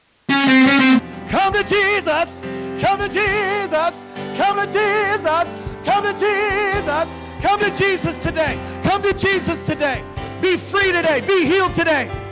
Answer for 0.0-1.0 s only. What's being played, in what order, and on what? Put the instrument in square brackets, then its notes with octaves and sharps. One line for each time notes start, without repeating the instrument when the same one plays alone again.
[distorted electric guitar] C#4
C4
C#4
C4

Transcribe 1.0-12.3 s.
Come to Jesus. Come to Jesus. Come to Jesus. Come to Jesus. Come to Jesus today. Come to Jesus today. Be free today. Be healed today.